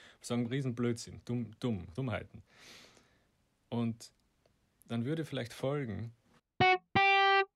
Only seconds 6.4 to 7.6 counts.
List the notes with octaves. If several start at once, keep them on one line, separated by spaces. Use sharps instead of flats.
F#4
G4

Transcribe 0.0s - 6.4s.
sagen Riesenblödsinn, dumm, dumm, Dummheiten. Und dann würde vielleicht folgen,